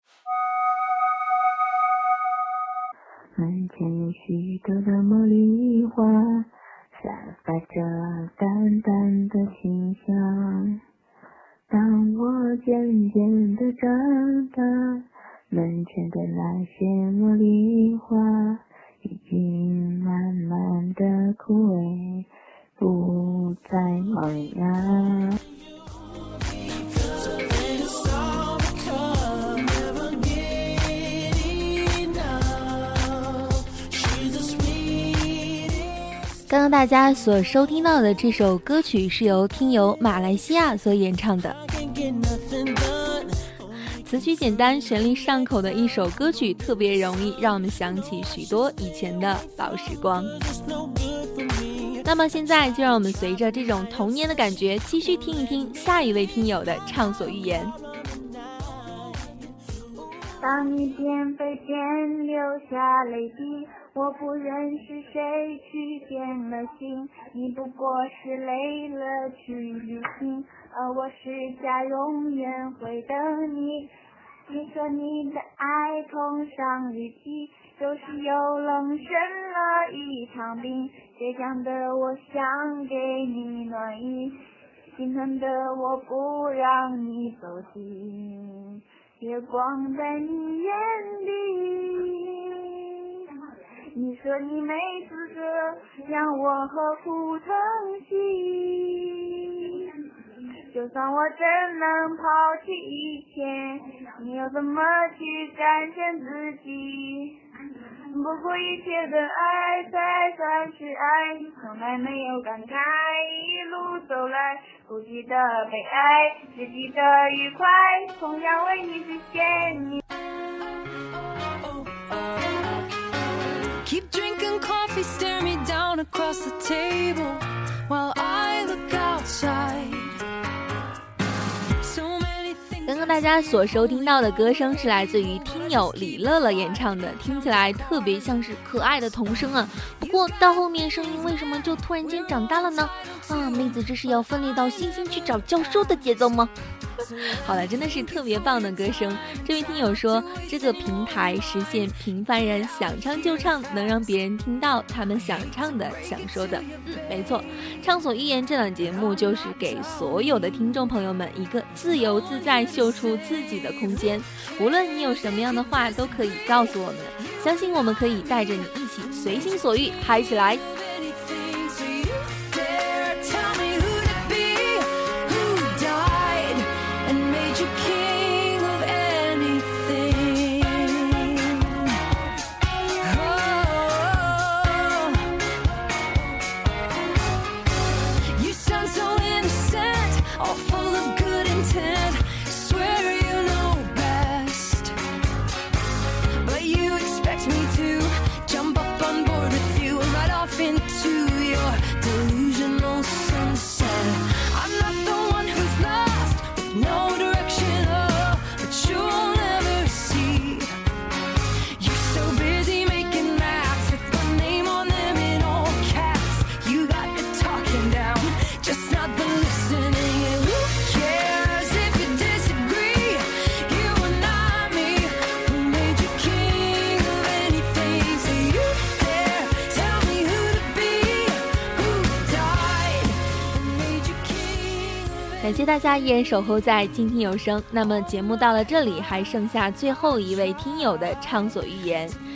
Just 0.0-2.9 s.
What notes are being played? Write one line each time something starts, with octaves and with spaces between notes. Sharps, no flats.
F#5 D#6